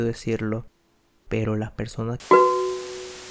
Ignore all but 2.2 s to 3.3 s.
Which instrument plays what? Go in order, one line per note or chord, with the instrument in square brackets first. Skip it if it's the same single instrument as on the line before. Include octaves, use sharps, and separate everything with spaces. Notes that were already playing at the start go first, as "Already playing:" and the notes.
[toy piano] F#4 B4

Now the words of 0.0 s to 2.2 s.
decirlo, pero las personas